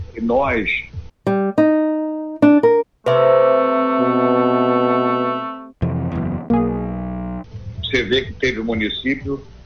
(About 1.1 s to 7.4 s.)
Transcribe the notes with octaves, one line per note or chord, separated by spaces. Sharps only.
G3
D#4
D4
A#4
C3 A3 B4 E5
B2
F2 C3 E3
F#1 E2
B1 A#3 G#4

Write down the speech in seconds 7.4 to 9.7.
você vê que teve município